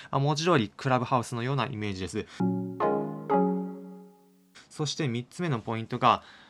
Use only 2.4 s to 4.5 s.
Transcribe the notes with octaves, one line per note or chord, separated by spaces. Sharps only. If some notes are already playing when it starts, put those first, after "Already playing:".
Already playing: A#2 F#3 C#4 F#4
D#3 G#3 C#4 F4 G#4
F#3 C#4 G#4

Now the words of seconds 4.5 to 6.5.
そして3つ目のポイントが